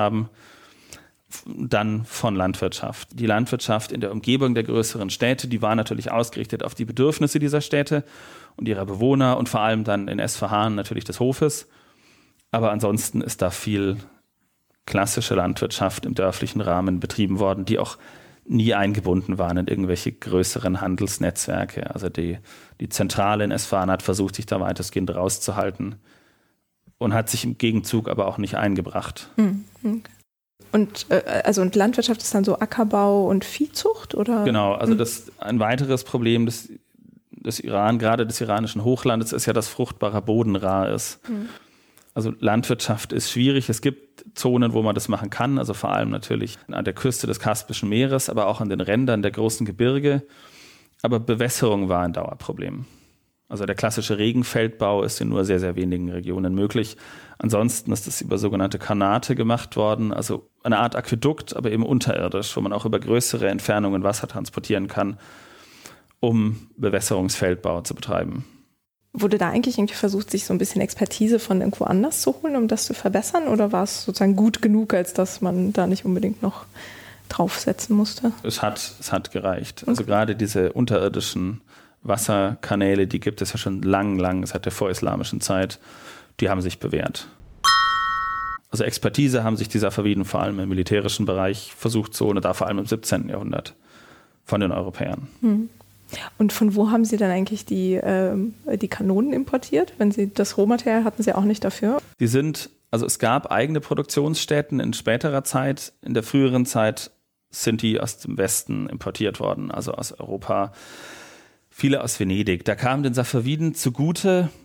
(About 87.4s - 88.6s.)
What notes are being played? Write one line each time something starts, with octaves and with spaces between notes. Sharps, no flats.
C#6 E6 F#6 A#6